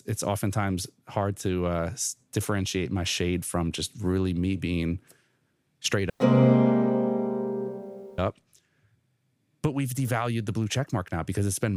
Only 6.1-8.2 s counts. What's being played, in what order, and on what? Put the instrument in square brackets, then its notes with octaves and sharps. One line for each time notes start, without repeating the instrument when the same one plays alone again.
[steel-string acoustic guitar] C3 G3 G#3 A#3 C5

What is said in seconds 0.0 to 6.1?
it's, oftentimes hard to uh, differentiate my shade from just really me being straight